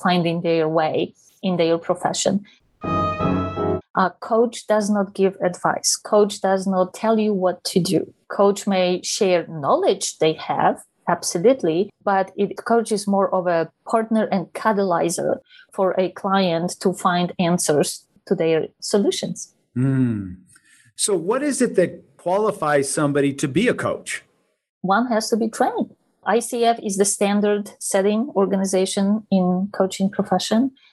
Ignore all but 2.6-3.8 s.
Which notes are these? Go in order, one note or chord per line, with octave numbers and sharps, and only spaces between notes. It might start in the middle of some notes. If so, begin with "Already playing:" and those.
G#1 F#2 E3 A3 D#5
F#1 F#2 D#3 A3 C#4 E5
F#2 E3 G#3 D#4 F#4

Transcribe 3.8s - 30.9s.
A coach does not give advice. Coach does not tell you what to do. Coach may share knowledge they have, absolutely, but it coach is more of a partner and catalyzer for a client to find answers to their solutions. Mm. So, what is it that qualifies somebody to be a coach? One has to be trained. ICF is the standard setting organization in coaching profession.